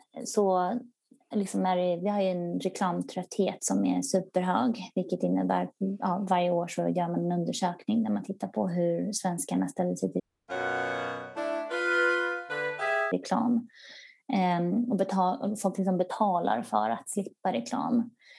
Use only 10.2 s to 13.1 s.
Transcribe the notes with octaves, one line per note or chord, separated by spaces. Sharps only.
F#2 B2 F4 C#5 F#5
A3 D4 E4
F4 B4
D3 B4
G4 G#4 E5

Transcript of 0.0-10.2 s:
så liksom är det, vi har ju en reklamtrötthet som är superhög vilket innebär ja, varje år så gör man en undersökning där man tittar på hur svenskarna ställer sig till